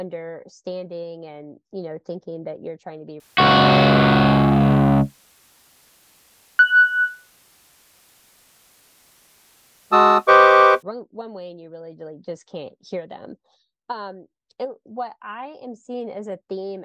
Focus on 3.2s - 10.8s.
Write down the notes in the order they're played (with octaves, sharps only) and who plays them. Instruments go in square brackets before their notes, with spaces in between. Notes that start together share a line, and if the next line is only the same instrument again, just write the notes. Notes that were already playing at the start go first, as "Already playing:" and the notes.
[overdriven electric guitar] C#2 F#4
[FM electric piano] F#6
[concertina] G#3 F#4 A5 D#6 E6
G4 B4 C5 D#5 C#6 D6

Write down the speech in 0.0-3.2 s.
understanding and, you know, thinking that you're trying to be